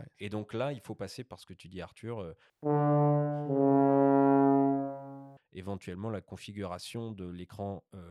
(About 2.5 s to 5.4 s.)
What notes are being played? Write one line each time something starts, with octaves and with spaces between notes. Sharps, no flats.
D3
C#3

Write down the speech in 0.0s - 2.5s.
Et donc là, il faut passer par ce que tu dis, Arthur,